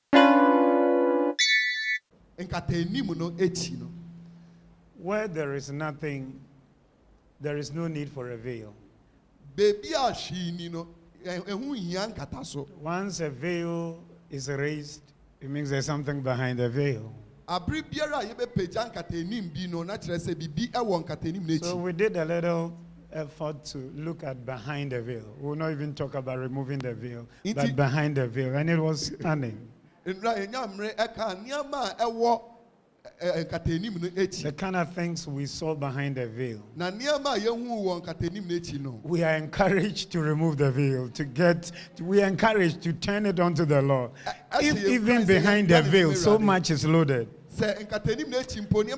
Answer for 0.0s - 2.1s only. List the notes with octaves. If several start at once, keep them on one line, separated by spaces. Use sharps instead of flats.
C#4 D4 F4 B4
A6 B6 C#7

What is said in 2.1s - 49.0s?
nkataanim no akyi no Where there is nothing, there is no need for a veil. beebi a hwee ni no ɛ- ɛho nhia nkata so Once a veil is raised, it means there's something behind the veil. abere biara a yɛbɛpagya nkataanim bi no na kyerɛ sɛ biribi ɛwɔ nkataanim no So akyi we did a little effort to look at behind the veil. We'll not even talk about removing the veil, but behind the veil. And it was stunning. Nnura yɛnya mmerɛ ɛka nneɛma a ɛwɔ ɛ, ɛ, nkataanim no akyi The kind of things we saw behind the veil. na nneɛma a yɛhu wɔ nkataanim no akyi no. We are encouraged to remove the veil, to get, we are encouraged to turn it onto the Lord. If even behind the veil, so much is loaded, sɛ nkataanim no akyi mpo nneɛma